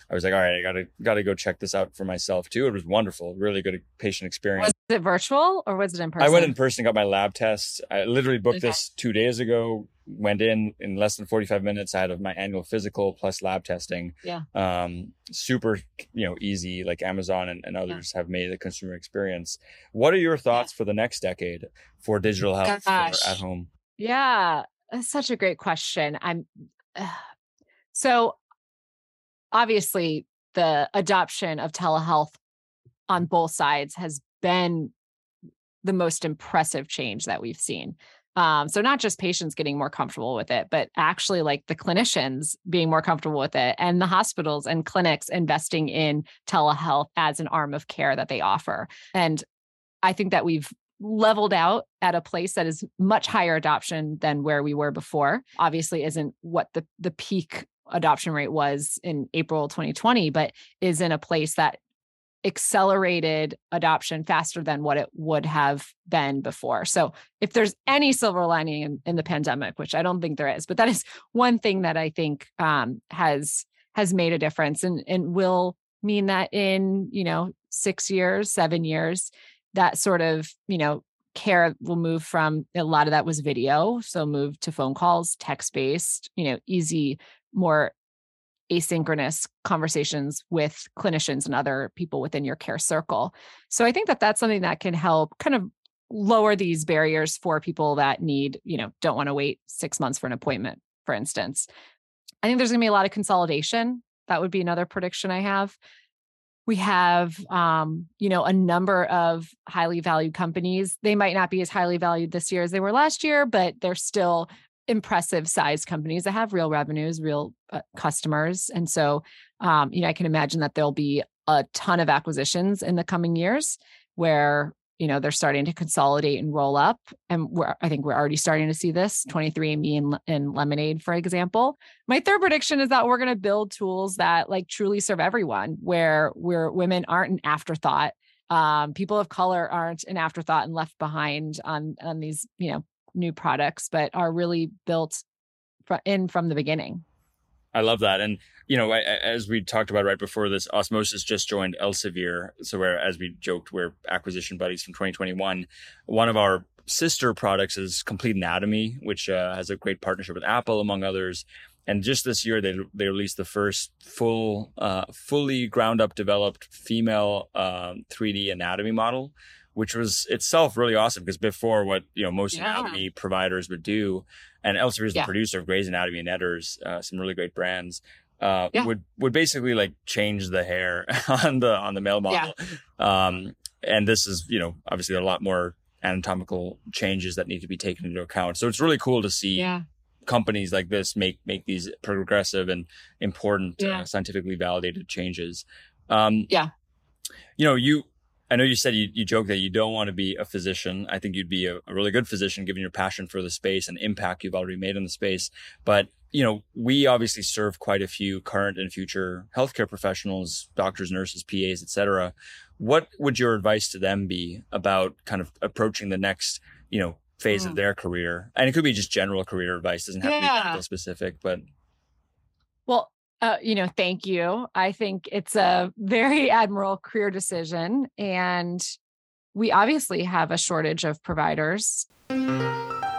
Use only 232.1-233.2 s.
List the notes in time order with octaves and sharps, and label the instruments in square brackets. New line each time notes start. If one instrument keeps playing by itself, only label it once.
[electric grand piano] C4
C3
A#4
E6
G5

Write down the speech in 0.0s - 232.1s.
I was like, all right, I gotta gotta go check this out for myself too. It was wonderful, really good patient experience. Was it virtual or was it in person? I went in person, got my lab tests. I literally booked okay. this two days ago. Went in in less than 45 minutes. I had my annual physical plus lab testing. Yeah. Um, super, you know, easy. Like Amazon and, and others yeah. have made the consumer experience. What are your thoughts yeah. for the next decade for digital health at home? Yeah, that's such a great question. I'm uh, so obviously the adoption of telehealth on both sides has been the most impressive change that we've seen. Um, so not just patients getting more comfortable with it, but actually like the clinicians being more comfortable with it and the hospitals and clinics investing in telehealth as an arm of care that they offer. And I think that we've leveled out at a place that is much higher adoption than where we were before. Obviously isn't what the the peak adoption rate was in April 2020, but is in a place that accelerated adoption faster than what it would have been before. So, if there's any silver lining in, in the pandemic, which I don't think there is, but that is one thing that I think um, has has made a difference and and will mean that in you know six years, seven years, that sort of you know care will move from a lot of that was video so move to phone calls text based you know easy more asynchronous conversations with clinicians and other people within your care circle. So I think that that's something that can help kind of lower these barriers for people that need, you know, don't want to wait 6 months for an appointment, for instance. I think there's going to be a lot of consolidation. That would be another prediction I have. We have, um, you know, a number of highly valued companies. They might not be as highly valued this year as they were last year, but they're still impressive size companies that have real revenues, real uh, customers. And so, um, you know, I can imagine that there'll be a ton of acquisitions in the coming years where, you know, they're starting to consolidate and roll up. And we're, I think we're already starting to see this 23andMe and, and Lemonade, for example. My third prediction is that we're going to build tools that like truly serve everyone, where where women aren't an afterthought um, people of color aren't an afterthought and left behind on on these you know new products, but are really built in from the beginning. I love that. And, you know, as we talked about right before this, Osmosis just joined Elsevier. So, where, as we joked, we're acquisition buddies from 2021. One of our sister products is Complete Anatomy, which uh, has a great partnership with Apple, among others. And just this year, they they released the first full, uh, fully ground up developed female um, 3D anatomy model, which was itself really awesome because before what you know most yeah. anatomy providers would do, and Elsevier is yeah. the producer of Gray's Anatomy and Netter's, uh, some really great brands. Uh, yeah. would would basically like change the hair on the on the male model, um, and this is you know obviously a lot more anatomical changes that need to be taken into account. So it's really cool to see companies like this make make these progressive and important uh, scientifically validated changes. Um, yeah, you know you I know you said you, you joke that you don't want to be a physician. I think you'd be a, a, really good physician given your passion for the space and impact you've already made in the space. But, you know, we obviously serve quite a few current and future healthcare professionals, doctors, nurses, PAs, etc. What would your advice to them be about kind of approaching the next, you know, phase mm. of hmm. their career? And it could be just general career advice, it doesn't have yeah. to be specific, but well, uh, you know, thank you. I think it's a very admirable career decision. And we obviously have a shortage of providers,